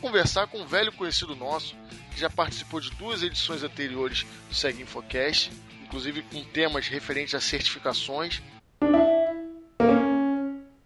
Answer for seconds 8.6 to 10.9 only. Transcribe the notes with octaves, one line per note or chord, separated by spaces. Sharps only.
D4
E4
A#3
C#4